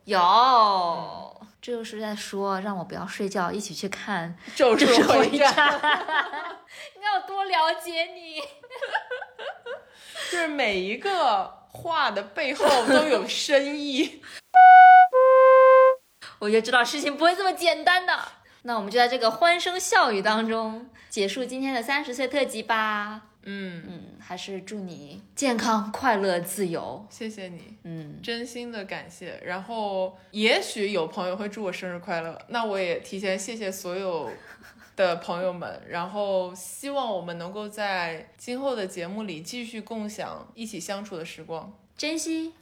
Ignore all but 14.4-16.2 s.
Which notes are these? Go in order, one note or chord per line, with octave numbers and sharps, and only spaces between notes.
F#5
C5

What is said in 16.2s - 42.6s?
我就知道事情不会这么简单的。那我们就在这个欢声笑语当中结束今天的三十岁特辑吧。嗯，嗯，还是祝你健康、快乐、自由。谢谢你。嗯，真心的感谢，然后也许有朋友会祝我生日快乐，那我也提前谢谢所有的朋友们，然后希望我们能够在今后的节目里继续共享一起相处的时光，珍惜。